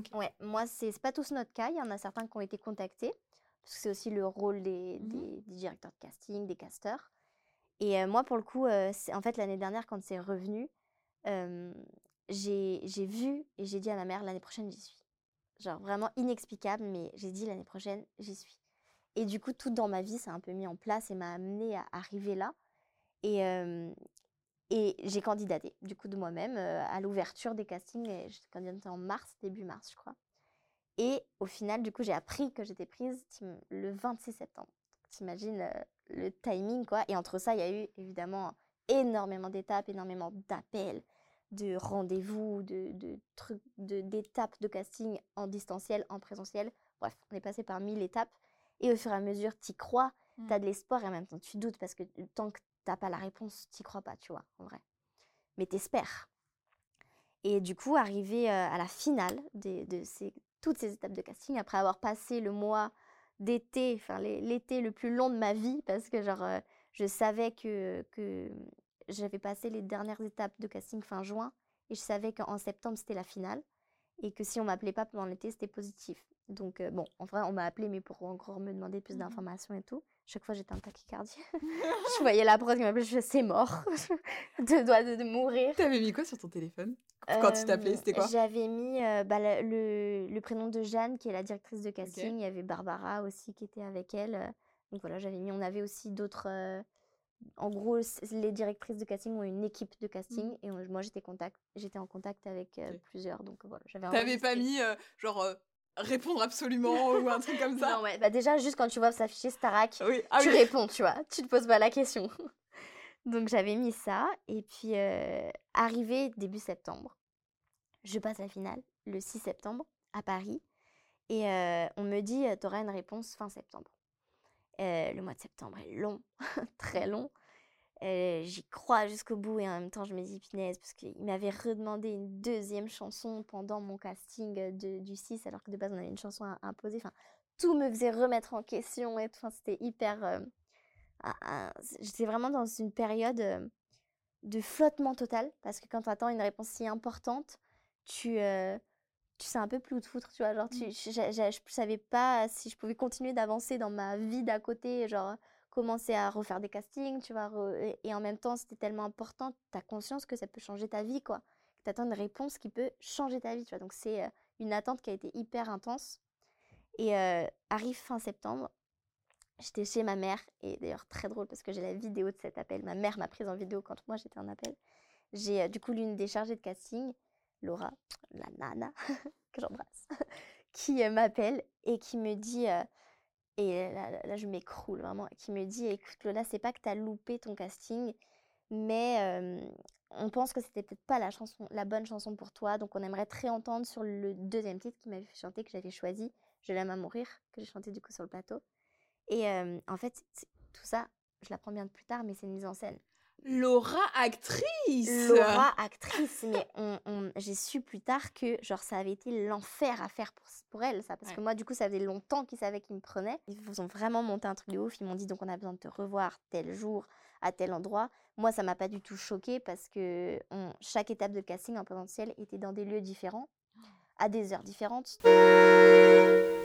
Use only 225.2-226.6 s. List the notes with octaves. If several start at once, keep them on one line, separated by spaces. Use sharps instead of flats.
F#3 E4 A#4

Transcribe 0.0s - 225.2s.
Ouais. Moi, c'est pas tous notre cas. Il y en a certains qui ont été contactés parce que c'est aussi le rôle des, mmh des, directeurs de casting, des casteurs. Et moi, pour le coup, en fait, l'année dernière, quand c'est revenu, j'ai vu et j'ai dit à ma mère l'année prochaine j'y suis. Genre vraiment inexplicable, mais j'ai dit l'année prochaine j'y suis. Et du coup, tout dans ma vie s'est un peu mis en place et m'a amené à arriver là. Et, et j'ai candidaté, du coup, de moi-même à l'ouverture des castings. Et j'ai candidaté en mars, début mars, je crois. Et au final, du coup, j'ai appris que j'étais prise le 26 septembre. T'imagines le timing, quoi. Et entre ça, il y a eu évidemment énormément d'étapes, énormément d'appels, de rendez-vous, de, de trucs, d'étapes de, casting en distanciel, en présentiel. Bref, on est passé par mille étapes. Et au fur et à mesure, tu crois, mmh. tu as de l'espoir et en même temps, tu doutes parce que tant que t'as pas la réponse, tu crois pas, tu vois, en vrai. Mais t'espères. Et du coup, arrivé euh, à la finale de, de ces, toutes ces étapes de casting, après avoir passé le mois d'été, enfin l'été le plus long de ma vie, parce que genre, euh, je savais que, que j'avais passé les dernières étapes de casting fin juin et je savais qu'en septembre c'était la finale et que si on m'appelait pas pendant l'été c'était positif. Donc euh, bon, en vrai on m'a appelé mais pour encore me demander plus mmh d'informations et tout. Chaque fois j'étais en tachycardie. je voyais la prod qui m'appelait, je c'est mort, de doigt de, de, mourir. T'avais mis quoi sur ton téléphone? Quand tu t'appelais C'était quoi? J'avais mis euh, bah, le, le, prénom de Jeanne qui est la directrice de casting. Il y avait Barbara aussi qui était avec elle. Donc voilà, j'avais mis. On avait aussi d'autres euh, en gros, les directrices de casting ont une équipe de casting mmh. et moi j'étais contact, j'étais en contact avec euh, plusieurs, donc voilà. J'avais. T'avais pas mis euh, genre euh, répondre absolument ou un truc comme ça? Non ouais, bah déjà juste quand tu vois s'afficher Starac, oui. Ah tu réponds, tu vois, tu te poses pas la question. donc j'avais mis ça et puis arrivé début septembre, je passe la finale le 6 septembre à Paris et on me dit t'auras une réponse fin septembre. Euh, le mois de septembre est long, très long. Euh, j'y crois jusqu'au bout et en même temps je me dis punaise parce qu'il m'avait redemandé une deuxième chanson pendant mon casting de, du 6 alors que de base on avait une chanson à, imposer. Enfin, tout me faisait remettre en question et Enfin, c'était hyper. Euh, j'étais vraiment dans une période de flottement total parce que quand tu attends une réponse si importante, tu tu sais un peu plus où te foutre, tu vois. Genre, tu, mmh. je, savais pas si je pouvais continuer d'avancer dans ma vie d'à côté, genre commencer à refaire des castings, tu vois. et, en même temps, c'était tellement important, tu as conscience que ça peut changer ta vie, quoi. Que tu attends une réponse qui peut changer ta vie, tu vois. Donc, c'est euh, une attente qui a été hyper intense. Et euh, arrive fin septembre, j'étais chez ma mère, et d'ailleurs très drôle parce que j'ai la vidéo de cet appel. Ma mère m'a prise en vidéo quand moi j'étais en appel. J'ai euh, du coup l'une des chargées de casting, Laura, la nana, que j'embrasse, qui euh, m'appelle et qui me dit, et là, je m'écroule vraiment, qui me dit écoute Lola, c'est pas que tu as loupé ton casting, mais on pense que c'était peut-être pas la, chanson, la bonne chanson pour toi, donc on aimerait très entendre sur le deuxième titre qui m'avait chanter, que j'avais choisi, Je l'aime à mourir, que j'ai chanté du coup sur le plateau. Et en fait, tout ça, je l'apprends bien plus tard, mais c'est une mise en scène. Laura actrice Laura actrice, mais on, j'ai su plus tard que genre ça avait été l'enfer à faire pour, pour elle, ça. Parce que moi, du coup, ça faisait longtemps qu'ils savaient qu'ils me prenaient. Ils ont vraiment monté un truc de ouf. Ils m'ont dit donc on a besoin de te revoir tel jour, à tel endroit. Moi, ça m'a pas du tout choqué parce que chaque étape de casting en potentiel était dans des lieux différents, à des heures différentes.